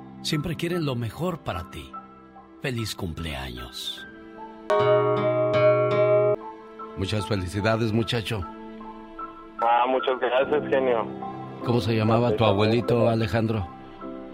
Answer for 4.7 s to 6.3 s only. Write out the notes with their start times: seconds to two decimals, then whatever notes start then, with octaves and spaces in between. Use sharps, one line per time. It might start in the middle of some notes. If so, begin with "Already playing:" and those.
Already playing: G#3 B3 D#4 F#4
4.79 B2
5.17 G#3
5.54 B2
5.91 G#3